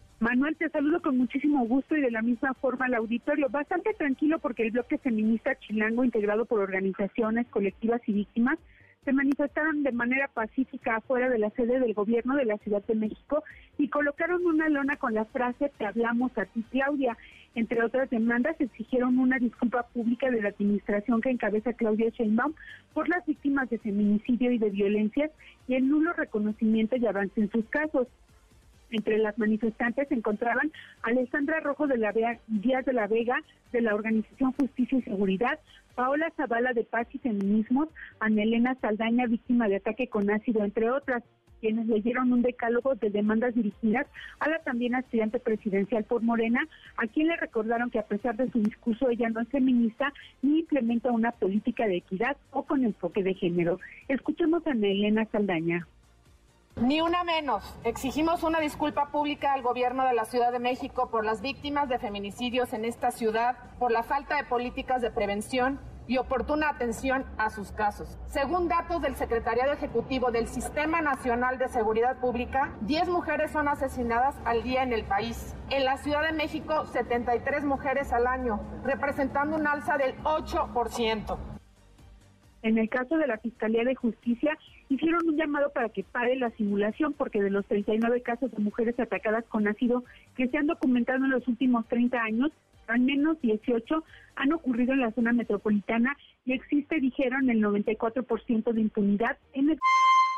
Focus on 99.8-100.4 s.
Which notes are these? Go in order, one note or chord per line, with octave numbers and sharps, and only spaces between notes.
C6